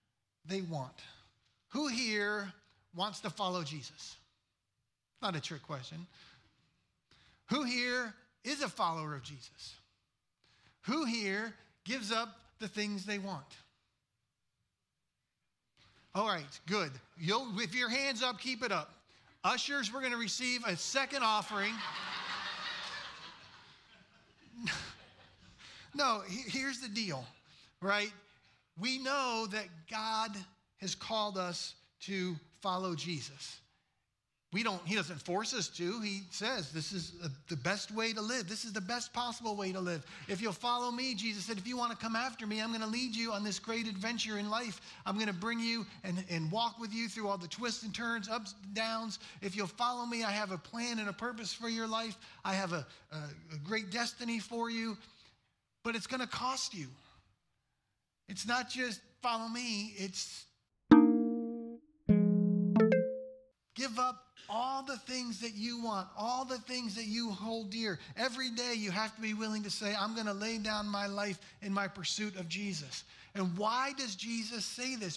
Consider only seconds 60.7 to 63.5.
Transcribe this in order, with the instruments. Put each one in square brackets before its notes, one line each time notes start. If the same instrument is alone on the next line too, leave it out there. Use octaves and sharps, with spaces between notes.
[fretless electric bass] A#3 [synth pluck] D4 D#4
[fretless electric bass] F3 G#3
[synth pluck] A3 A4
C5